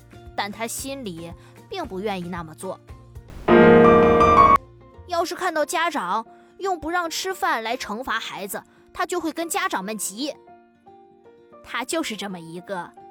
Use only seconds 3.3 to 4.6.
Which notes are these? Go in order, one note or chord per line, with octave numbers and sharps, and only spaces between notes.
G#2 F3 A#3
D6
D6
D6
C#6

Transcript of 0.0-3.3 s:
但他心里并不愿意那么做。